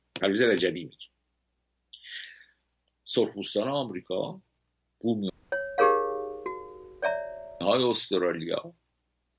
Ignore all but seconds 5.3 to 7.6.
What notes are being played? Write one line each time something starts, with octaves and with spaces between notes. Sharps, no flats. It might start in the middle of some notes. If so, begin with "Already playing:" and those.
C#5
D#4 G4 G#4 A#4 C#5 F5
F#4
C#5 D5 E5 A#5